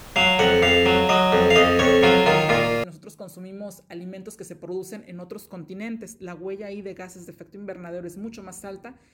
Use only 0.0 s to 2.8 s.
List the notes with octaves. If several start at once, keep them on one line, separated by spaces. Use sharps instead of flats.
F#3 F5
F2 F#5
F2 F5
F#3
F#3 D#5
F2
F5
F2 D#5
F2 C#5
F#3 F4
D#3 F4
A#2 F4